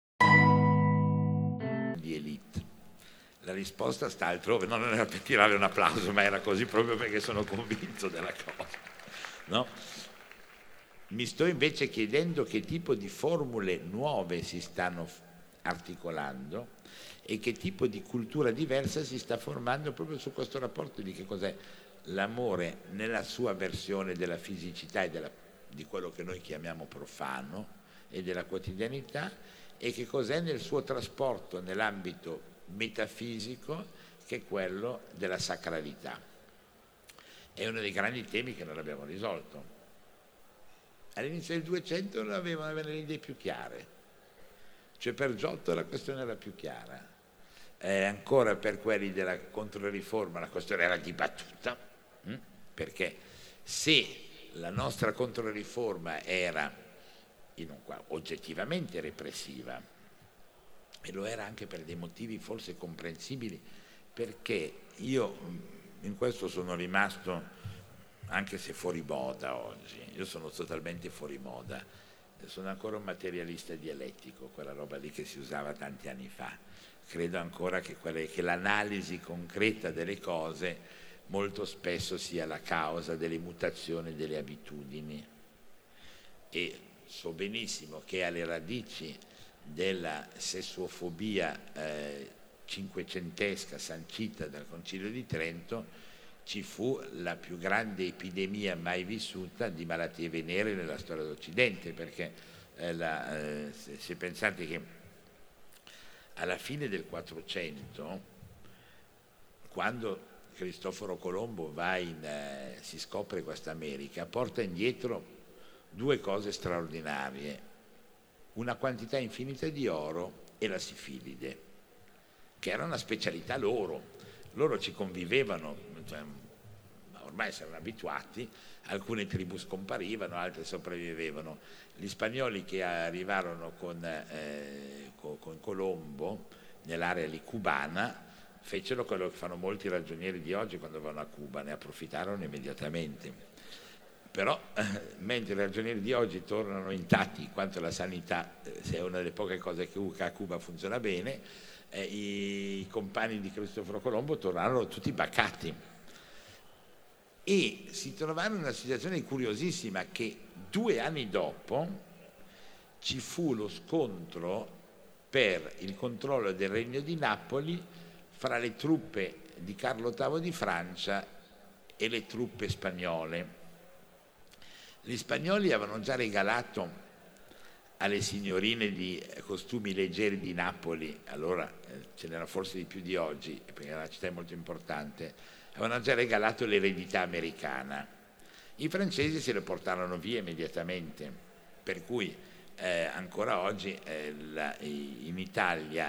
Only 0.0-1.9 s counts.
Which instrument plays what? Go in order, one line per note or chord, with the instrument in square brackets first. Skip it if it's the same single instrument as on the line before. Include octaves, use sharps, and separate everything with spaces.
[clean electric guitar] G#2 D#3 B3 [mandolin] B5
[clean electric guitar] C3 A3